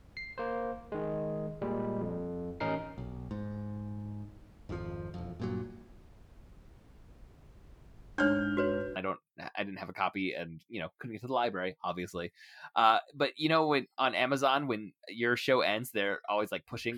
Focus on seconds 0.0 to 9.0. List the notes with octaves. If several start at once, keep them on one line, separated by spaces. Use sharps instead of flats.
C7
A#3 C5
D#3 G#3
A#2 G3 G#3
F2
A1 C#4 D#4 A#4 C7
B1
G#2
G#1 F2 C#3 F3
E1 F2
G2 A#2 F#3
G#2 D4 C#5 F6 G6
F#4 B4 C#5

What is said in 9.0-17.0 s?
I don't, I didn't have a copy, and you know, couldn't get to the library, obviously. Uh, but you know, when on Amazon, when your show ends, they're always like pushing